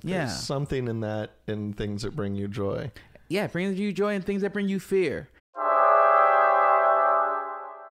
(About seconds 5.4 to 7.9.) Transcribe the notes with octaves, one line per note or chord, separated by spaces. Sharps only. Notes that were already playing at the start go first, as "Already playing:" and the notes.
D4 G4 G#4 C5 C#5 E5